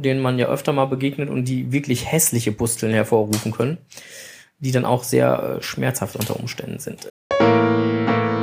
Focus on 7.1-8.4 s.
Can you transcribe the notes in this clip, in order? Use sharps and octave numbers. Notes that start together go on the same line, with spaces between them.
C#5
A2 E3 A#3 A#4
A2 E3 A#3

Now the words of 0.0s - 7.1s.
denen man ja öfter mal begegnet und die wirklich hässliche Pusteln hervorrufen können, die dann auch sehr äh, schmerzhaft unter Umständen sind.